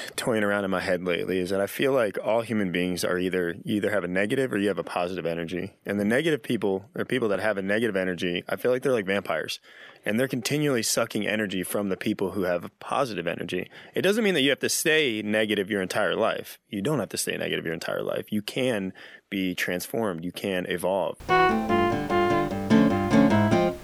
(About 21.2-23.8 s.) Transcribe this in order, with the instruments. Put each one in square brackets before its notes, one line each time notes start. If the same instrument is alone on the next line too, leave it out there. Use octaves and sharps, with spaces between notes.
[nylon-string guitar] E3 [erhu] F#4
[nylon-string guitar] A3 C4
[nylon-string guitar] G2 [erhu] F4
[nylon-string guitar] D3 G3
[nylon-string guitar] G2 [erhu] F4
[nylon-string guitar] D3 G3
G2
D3 F3 A3 C#4
[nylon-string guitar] G2 [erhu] F4
[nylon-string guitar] D3 F3 A3 C#4
[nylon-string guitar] G#2 [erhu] E4
[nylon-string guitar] F3 G#3 C4 F4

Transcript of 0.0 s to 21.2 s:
toying around in my head lately is that I feel like all human beings are either you either have a negative or you have a positive energy. And the negative people or people that have a negative energy, I feel like they're like vampires and they're continually sucking energy from the people who have positive energy. It doesn't mean that you have to stay negative your entire life. You don't have to stay negative your entire life. You can be transformed. You can evolve.